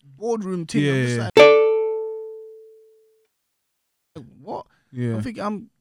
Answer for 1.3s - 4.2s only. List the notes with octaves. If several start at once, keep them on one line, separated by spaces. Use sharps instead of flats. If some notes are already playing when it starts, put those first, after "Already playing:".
A4 D5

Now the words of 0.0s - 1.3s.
boardroom thing. I'm just Yeah.